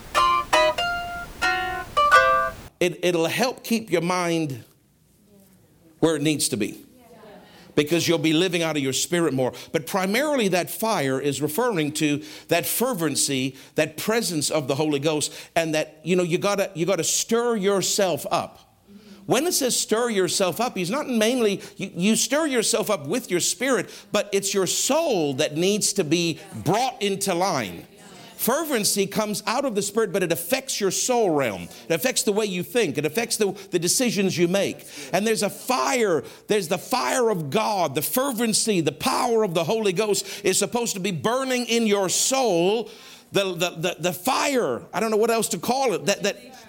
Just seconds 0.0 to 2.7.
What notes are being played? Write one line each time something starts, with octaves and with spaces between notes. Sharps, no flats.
F4 D5 E5 C6
E4 F#4 D#5 B5
F5
F4 F#4 F5
D5
C5 E5 D6 F#6